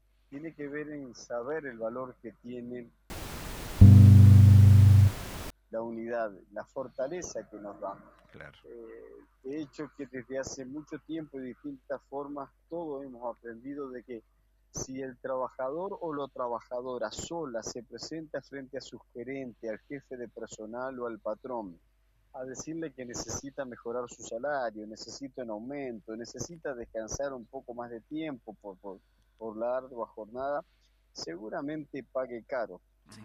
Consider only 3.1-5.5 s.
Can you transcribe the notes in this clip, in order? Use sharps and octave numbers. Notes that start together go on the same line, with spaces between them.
G2 B2